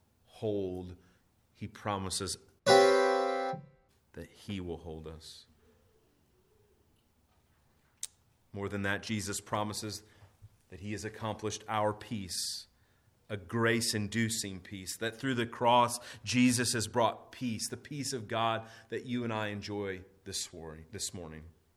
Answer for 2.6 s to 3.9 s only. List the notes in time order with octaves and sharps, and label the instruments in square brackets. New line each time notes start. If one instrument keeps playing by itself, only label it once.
[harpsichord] C4 F4 G4 B4 C#5